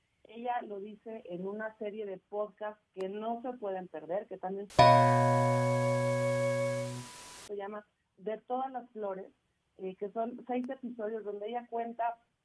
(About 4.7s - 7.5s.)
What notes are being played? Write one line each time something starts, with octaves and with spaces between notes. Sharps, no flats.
B2 C#5 D#5 F5 B5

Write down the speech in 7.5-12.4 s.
se llama De todas las flores, eh, que son seis episodios donde ella cuenta